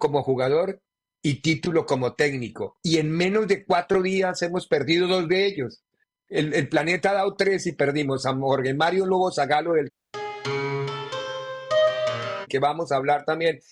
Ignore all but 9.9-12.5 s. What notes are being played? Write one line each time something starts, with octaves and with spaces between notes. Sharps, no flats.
G#4
C#3
A4
C5
D#5
G4
A#2
G3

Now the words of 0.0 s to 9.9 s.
como jugador y título como técnico. Y en menos de cuatro días hemos perdido dos de ellos. El, planeta ha dado tres y perdimos a Jorge Mario Lobo Zagalo, del